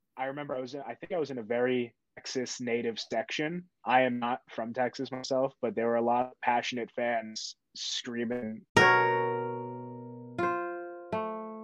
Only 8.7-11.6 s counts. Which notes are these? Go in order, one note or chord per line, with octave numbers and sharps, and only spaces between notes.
B2 F#4 A#4 C#5
F4 C5
A3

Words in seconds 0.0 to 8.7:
I remember I was in, I think I was in a very Texas native section. I am not from Texas myself, but there were a lot of passionate fans screaming